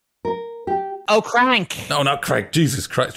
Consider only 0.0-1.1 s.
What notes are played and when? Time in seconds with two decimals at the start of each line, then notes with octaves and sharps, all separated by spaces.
0.25 A#4
0.67 G4